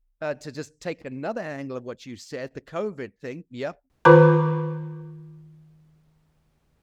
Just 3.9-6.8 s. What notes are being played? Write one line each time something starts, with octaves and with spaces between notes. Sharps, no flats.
D#3 F4 B4 C5 B5 D6